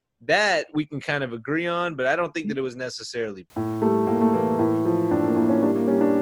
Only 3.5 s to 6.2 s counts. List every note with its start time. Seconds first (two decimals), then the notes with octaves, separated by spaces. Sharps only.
3.56 A2
3.82 G3 A3
4.07 A2 A#3
4.21 A3
4.34 E3 A#3
4.59 A2
4.85 F3
5.11 A2 D4
5.24 A#3
5.36 A2 A#3
5.49 C#4
5.63 G3 D4
5.76 A#3
5.88 G3 C#4
6.01 D4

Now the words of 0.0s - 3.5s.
that we can kind of agree on, but I don't think that it was necessarily